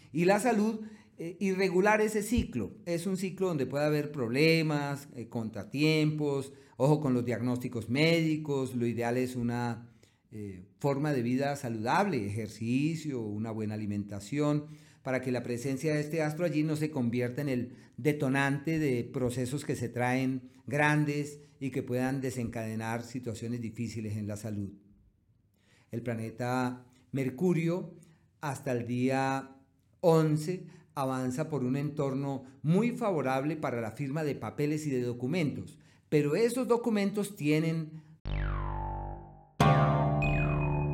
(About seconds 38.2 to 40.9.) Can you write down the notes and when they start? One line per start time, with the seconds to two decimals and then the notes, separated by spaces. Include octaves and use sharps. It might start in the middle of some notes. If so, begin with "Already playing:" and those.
38.25 G1
39.60 D2 C3 G#3 F5 G5
40.22 F1 D#7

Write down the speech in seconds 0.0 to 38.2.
Y la salud, eh, irregular ese ciclo. Es un ciclo donde puede haber problemas, eh, contratiempos, ojo con los diagnósticos médicos. Lo ideal es una eh, forma de vida saludable, ejercicio, una buena alimentación para que la presencia de este astro allí no se convierta en el detonante de procesos que se traen grandes y que puedan desencadenar situaciones difíciles en la salud. El planeta Mercurio hasta el día 11 avanza por un entorno muy favorable para la firma de papeles y de documentos, pero esos documentos tienen